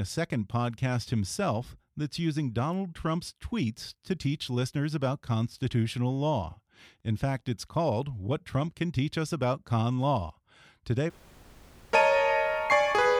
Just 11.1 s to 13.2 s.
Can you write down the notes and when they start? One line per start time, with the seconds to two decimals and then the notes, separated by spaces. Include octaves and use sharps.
11.93 A#4 C#5 D#5 A5 D#7
12.70 D5 G#5 C#6 C7
12.95 G#4 B4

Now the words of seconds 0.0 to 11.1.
second podcast himself that's using Donald Trump's tweets to teach listeners about constitutional law. In fact, it's called What Trump Can Teach Us About Con Law. Today